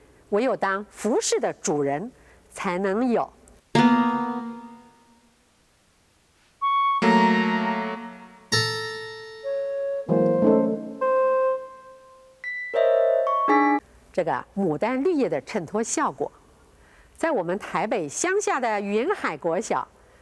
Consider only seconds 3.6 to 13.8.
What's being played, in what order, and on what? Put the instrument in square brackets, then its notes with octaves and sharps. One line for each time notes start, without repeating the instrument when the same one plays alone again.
[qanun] A#3 B3
[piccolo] C#6
[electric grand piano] F#3 A3 A#3 [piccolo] A#5
[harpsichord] A4 A#5
[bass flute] C#5
[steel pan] E3 F#3 G#3 [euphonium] A#3 [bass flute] C5
[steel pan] A3 D#4 A4 [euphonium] C#4
[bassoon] C5
[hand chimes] B6
A#4 C5 C#5 D#5 E5
C#6
D4 D#4 G#4 G#5 B6